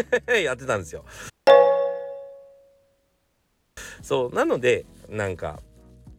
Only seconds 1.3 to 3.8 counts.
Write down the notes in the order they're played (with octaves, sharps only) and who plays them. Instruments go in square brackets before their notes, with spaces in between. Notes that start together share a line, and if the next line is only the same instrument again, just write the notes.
[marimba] B4 G#5 [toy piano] C#5 F5 C#6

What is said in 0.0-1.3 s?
やってたんですよ。